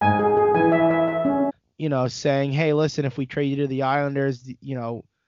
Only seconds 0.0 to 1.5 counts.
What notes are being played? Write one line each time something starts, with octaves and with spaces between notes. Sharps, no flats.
G#2 G#5
G#4
G#4
E3 G#5
E5
E5
E5
C#4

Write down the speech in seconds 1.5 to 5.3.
you know, saying, hey, listen, if we trade you to the Islanders, you know,